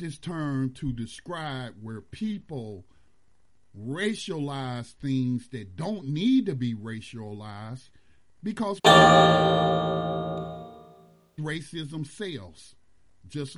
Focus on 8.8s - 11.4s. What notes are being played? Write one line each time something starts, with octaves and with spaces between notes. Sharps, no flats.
A1 D#2 A#3 D5 G5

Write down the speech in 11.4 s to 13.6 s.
racism sells, just